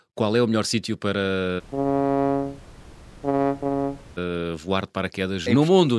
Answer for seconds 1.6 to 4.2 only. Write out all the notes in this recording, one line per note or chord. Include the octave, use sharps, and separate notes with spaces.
C#3
C#3
C#3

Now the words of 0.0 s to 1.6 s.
Qual é o melhor sítio para